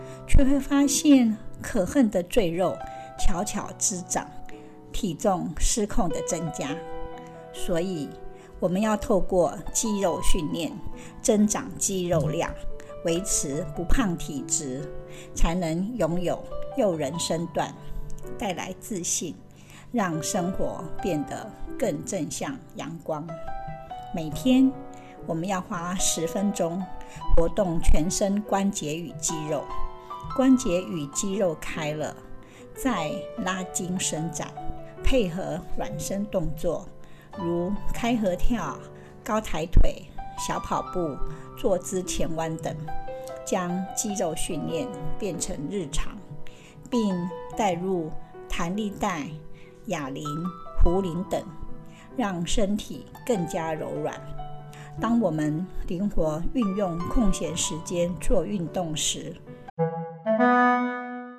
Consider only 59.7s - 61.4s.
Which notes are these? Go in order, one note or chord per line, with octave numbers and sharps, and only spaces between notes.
E3
A3
B3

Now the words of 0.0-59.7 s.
却会发现可恨的赘肉悄悄滋长，体重失控的增加。所以，我们要透过肌肉训练增长肌肉量，维持不胖体质，才能拥有诱人身段，带来自信，让生活变得更正向阳光。每天我们要花十分钟活动全身关节与肌肉，关节与肌肉开了，再拉筋伸展，配合软身动作。如开合跳、高抬腿、小跑步、坐姿前弯等，将肌肉训练变成日常，并带入弹力带、哑铃、壶铃等，让身体更加柔软。当我们灵活运用空闲时间做运动时，